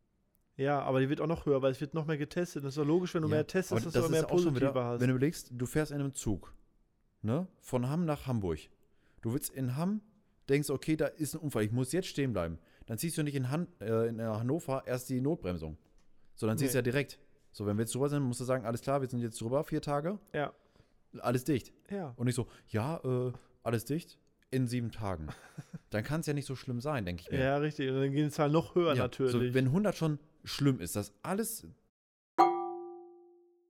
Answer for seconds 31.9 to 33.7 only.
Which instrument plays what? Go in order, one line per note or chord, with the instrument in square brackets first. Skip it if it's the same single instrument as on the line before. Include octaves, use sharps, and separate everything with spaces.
[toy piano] F4 F#5 G5 D6